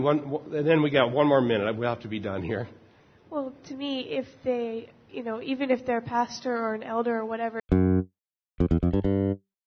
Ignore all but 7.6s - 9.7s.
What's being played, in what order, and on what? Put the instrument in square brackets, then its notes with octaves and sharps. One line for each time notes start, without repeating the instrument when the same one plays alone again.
[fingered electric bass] F#2
F2
E2
F2
G2
G2